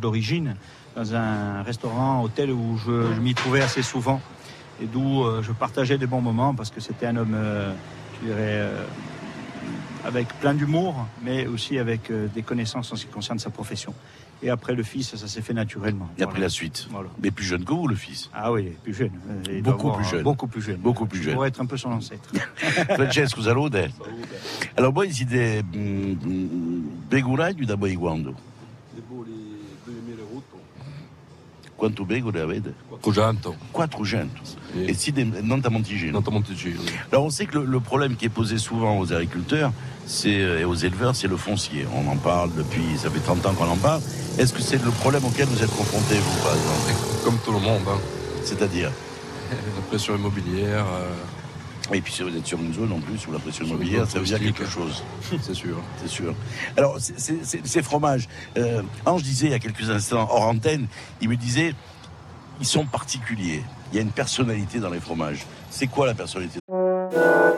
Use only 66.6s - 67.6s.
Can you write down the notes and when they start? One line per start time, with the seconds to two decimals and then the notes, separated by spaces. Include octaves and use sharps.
66.71 F#3
67.12 F2 D3 E3 B4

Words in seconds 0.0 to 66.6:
d'origine, dans un restaurant, hôtel où je, je m'y trouvais assez souvent, et d'où je partageais des bons moments, parce que c'était un homme, je dirais, avec plein d'humour, mais aussi avec des connaissances en ce qui concerne sa profession. Et après le fils, ça s'est fait naturellement. Il a pris Voilà. la suite. Voilà. Mais plus jeune que vous, le fils? Ah oui, plus jeune. Euh, il doit Beaucoup avoir, plus jeune. Beaucoup plus jeune. Beaucoup plus Je jeune. pourrais être un peu son ancêtre. Francesco Salute. Alors voi siete beguraio da Boiguando. Quanto begure avete? 400 400. Et si de, non da Montigino. non Montegino. Alors on sait que le, le problème qui est posé souvent aux agriculteurs c'est, euh, et aux éleveurs, c'est le foncier. On en parle depuis, ça fait 30 ans qu'on en parle. Est-ce que c'est le problème auquel vous êtes confronté, vous, par exemple Comme tout le monde, hein. C'est-à-dire la pression immobilière, euh, Et puis si vous êtes sur une zone en plus où la pression immobilière, ça veut dire quelque chose. c'est sûr. c'est sûr. Alors, ces fromages, euh, Ange disait il y a quelques instants, hors antenne, il me disait, ils sont particuliers. Il y a une personnalité dans les fromages. C'est quoi la personnalité